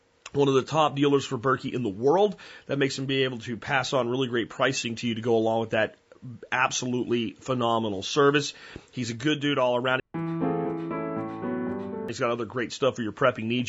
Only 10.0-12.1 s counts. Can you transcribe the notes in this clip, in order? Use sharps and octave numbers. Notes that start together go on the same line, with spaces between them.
E3
A3 C4 F4 G#4
E3
A3 C#4 E4
A2
F#3 B3
G2
A3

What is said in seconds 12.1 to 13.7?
He's got other great stuff for your prepping needs.